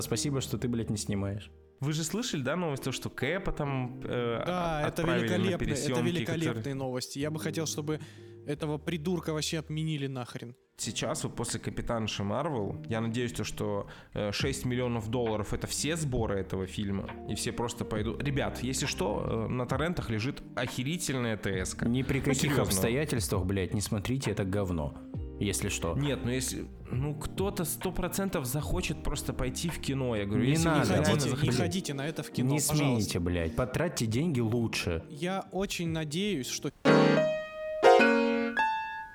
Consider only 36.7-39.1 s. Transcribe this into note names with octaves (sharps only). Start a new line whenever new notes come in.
D#3 G3 A3 B3 C#4
D#5
F4 G#4 A#4 C5 F5 F#5
A#3 C#4 F#6 D#7
A5 G#6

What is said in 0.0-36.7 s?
спасибо, что ты, блядь, не снимаешь. Вы же слышали, да, новость, то, что Кэпа там э, Да, это великолепные, это великолепные которые... новости. Я бы хотел, чтобы этого придурка вообще отменили нахрен. Сейчас, вот после Капитанши Марвел, я надеюсь, то, что 6 э, миллионов долларов это все сборы этого фильма, и все просто пойдут. Ребят, если что, э, на торрентах лежит охерительная ТС. Ни при ну, каких серьезно. обстоятельствах, блядь, не смотрите это говно если что. Нет, ну если, ну кто-то сто процентов захочет просто пойти в кино, я говорю, не если надо, не ходите, не ходите на это в кино, Не смените, блядь, потратьте деньги лучше. Я очень надеюсь, что